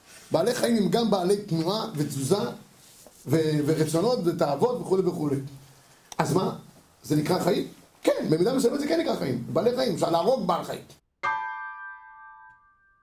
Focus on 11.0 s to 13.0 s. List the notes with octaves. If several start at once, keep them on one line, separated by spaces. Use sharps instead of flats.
A5 B5 D6 G6 C7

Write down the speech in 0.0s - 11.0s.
בעלי חיים הם גם בעלי תנועה ותזוזה ו- ורצונות ותאוות וכולי וכולי. אז מה? זה נקרא חיים? כן, במידה מסוימת זה כן נקרא חיים. בעלי חיים, אפשר להרוג בעל חיים.